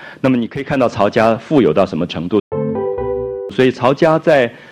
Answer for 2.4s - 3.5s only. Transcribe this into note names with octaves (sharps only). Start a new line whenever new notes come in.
G2 D3 A3 C4 A4 C5
G4 B4
C2 B2 B3 G4 B4